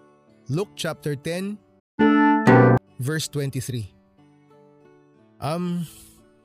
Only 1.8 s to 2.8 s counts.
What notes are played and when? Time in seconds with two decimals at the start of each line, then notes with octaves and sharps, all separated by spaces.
1.99 A3 D4 A4
2.47 B1 A#3 C4 C#4 G4 B4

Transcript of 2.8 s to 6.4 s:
verse 23. Um,